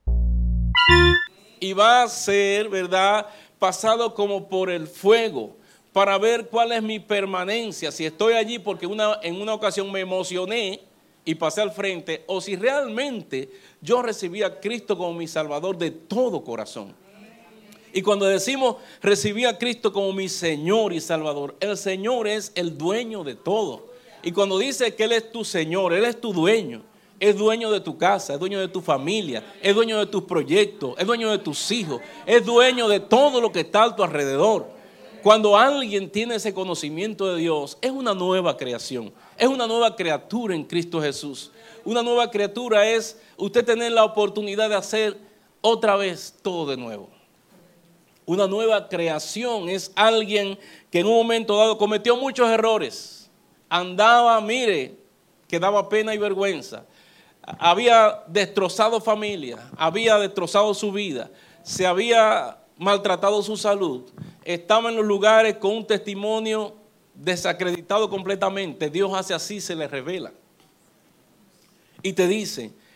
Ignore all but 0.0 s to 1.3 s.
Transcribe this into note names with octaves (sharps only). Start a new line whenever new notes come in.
A#1
B5 F6
D#2 F4 A6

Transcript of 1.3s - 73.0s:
Y va a ser, ¿verdad? Pasado como por el fuego para ver cuál es mi permanencia. Si estoy allí porque una, en una ocasión me emocioné y pasé al frente, o si realmente yo recibí a Cristo como mi Salvador de todo corazón. Y cuando decimos recibí a Cristo como mi Señor y Salvador, el Señor es el dueño de todo. Y cuando dice que Él es tu Señor, Él es tu dueño, es dueño de tu casa, es dueño de tu familia, es dueño de tus proyectos, es dueño de tus hijos, es dueño de todo lo que está a tu alrededor. Cuando alguien tiene ese conocimiento de Dios, es una nueva creación, es una nueva criatura en Cristo Jesús. Una nueva criatura es usted tener la oportunidad de hacer otra vez todo de nuevo. Una nueva creación es alguien que en un momento dado cometió muchos errores. Andaba, mire, que daba pena y vergüenza había destrozado familia, había destrozado su vida, se había maltratado su salud, estaba en los lugares con un testimonio desacreditado completamente. Dios hace así, se le revela. Y te dice,